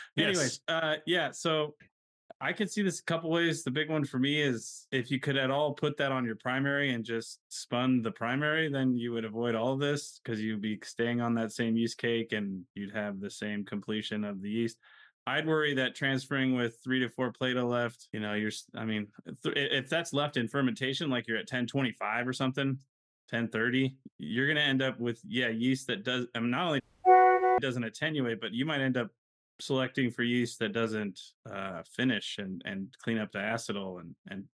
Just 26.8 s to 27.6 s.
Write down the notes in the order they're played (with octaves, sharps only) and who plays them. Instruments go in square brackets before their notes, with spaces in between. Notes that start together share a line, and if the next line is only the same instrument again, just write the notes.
[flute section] F#4 B4 F#5
F#4 B4 F#5